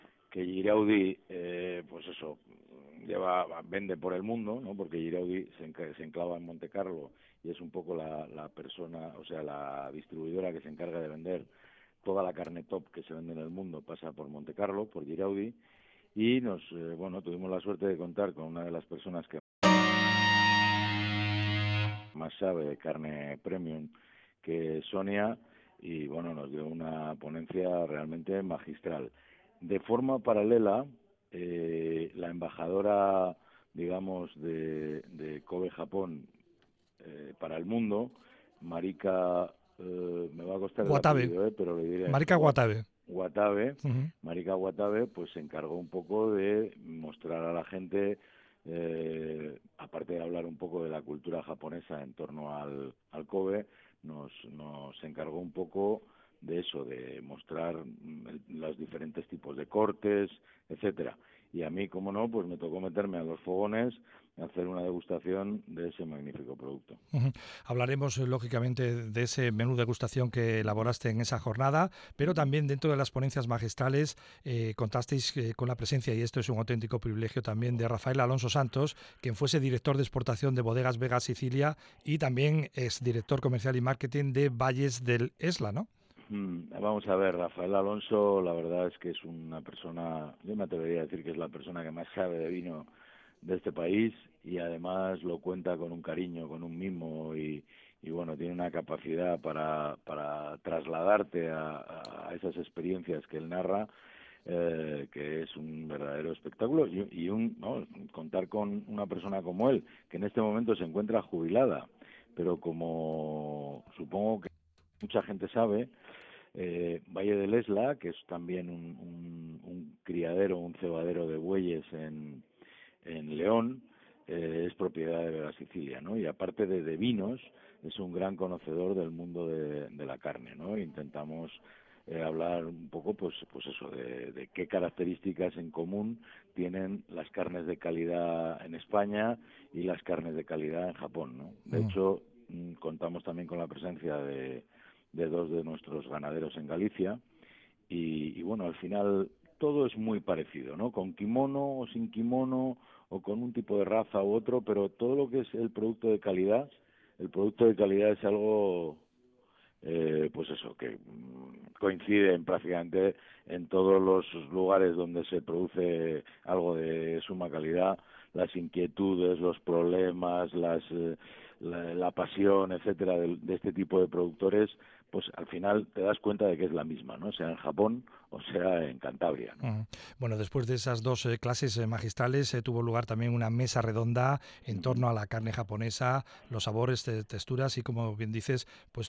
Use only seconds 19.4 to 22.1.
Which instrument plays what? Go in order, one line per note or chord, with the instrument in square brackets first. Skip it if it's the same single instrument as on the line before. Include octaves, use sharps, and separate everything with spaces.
[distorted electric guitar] G#2 [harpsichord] F#3 [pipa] D#4 D5 [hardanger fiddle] A#5